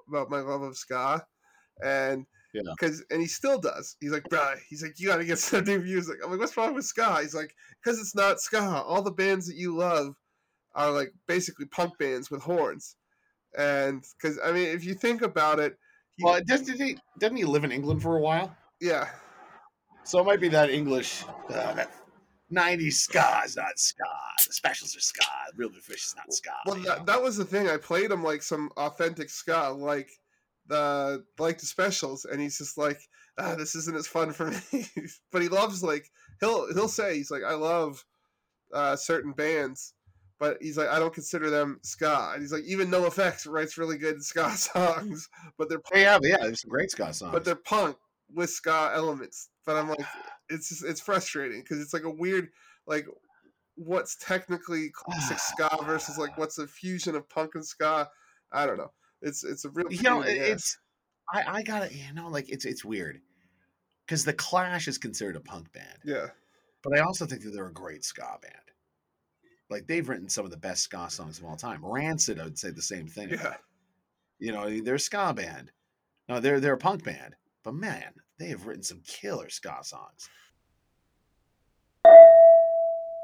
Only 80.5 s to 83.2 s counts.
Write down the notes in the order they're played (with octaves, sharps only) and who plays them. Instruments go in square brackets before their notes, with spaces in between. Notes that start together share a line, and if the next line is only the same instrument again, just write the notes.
[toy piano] E5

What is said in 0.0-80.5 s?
about my love of ska, and Yeah. because and he still does. He's like, bruh, he's like, you got to get some new music. I'm like, what's wrong with ska? He's like, because it's not ska. All the bands that you love are like basically punk bands with horns, and because I mean, if you think about it, he- Well, doesn't he, doesn't he live in England for a while? yeah, So it might be that English uh, that 90s ska is not ska. The specials are ska. Real Big Fish is not ska. Well, that, know? that was the thing. I played him like some authentic ska, like the like the specials, and he's just like, ah, this isn't as fun for me. but he loves like he'll he'll say he's like, I love uh, certain bands, but he's like, I don't consider them ska. And he's like, even NOFX writes really good ska songs, but they're Oh, yeah, yeah, there's some great ska songs. but they're punk with ska elements. But I'm like, it's just, it's frustrating because it's like a weird like what's technically classic ah. ska versus like what's a fusion of punk and ska. I don't know. It's it's a real you know, pain in the ass. it's I, I gotta you know, like it's it's weird because the Clash is considered a punk band, yeah but I also think that they're a great ska band. Like they've written some of the best ska songs of all time. Rancid, I would say the same thing. yeah. You know, they're a ska band. No, they're they're a punk band, but man, they have written some killer ska songs.